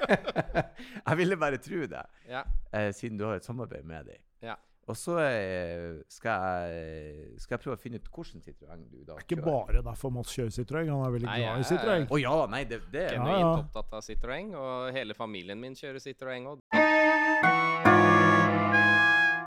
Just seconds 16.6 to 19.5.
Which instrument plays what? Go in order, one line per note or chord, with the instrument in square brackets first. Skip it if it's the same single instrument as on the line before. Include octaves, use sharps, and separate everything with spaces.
[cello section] D#4 [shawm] A5
[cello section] E3 [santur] F#5 [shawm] C#6
[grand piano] G#2 [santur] F4 D5 F#5 [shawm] C#5
[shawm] G#5